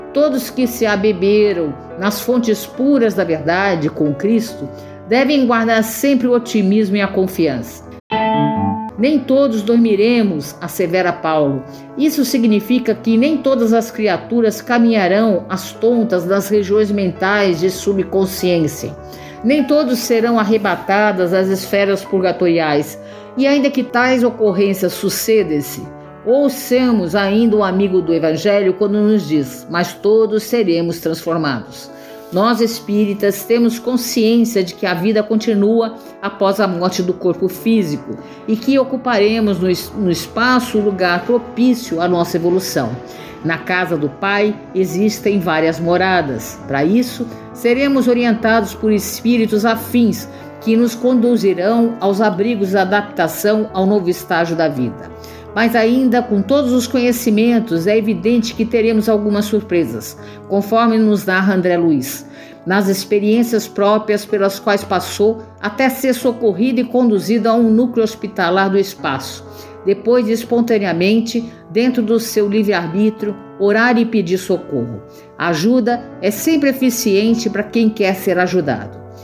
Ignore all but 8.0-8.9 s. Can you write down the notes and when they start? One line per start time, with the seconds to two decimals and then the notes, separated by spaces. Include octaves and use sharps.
8.12 E2 A3 A4
8.34 D3
8.56 G2